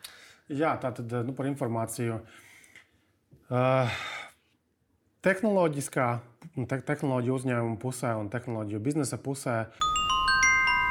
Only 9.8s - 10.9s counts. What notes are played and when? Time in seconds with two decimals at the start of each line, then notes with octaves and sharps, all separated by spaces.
9.81 D#6
9.96 F7
10.10 C6
10.28 G6
10.43 C7
10.67 B5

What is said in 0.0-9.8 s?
Jā, tā tad nu, par informāciju. Uh, tehnoloģiskā te, tehnoloģiju uzņēmumu pusē un tehnoloģiju biznesa pusē